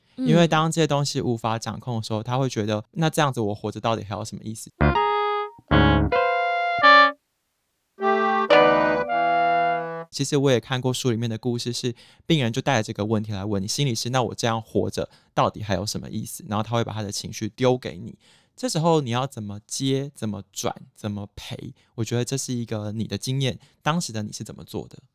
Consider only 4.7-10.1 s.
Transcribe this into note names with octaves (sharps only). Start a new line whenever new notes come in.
D2 F4
G#4 A#5
D2 G#2 C#4
B4 C5 F5
C#4 D5
A3 G4
D2 E3 B3 D#4 B4 D5
E3 F5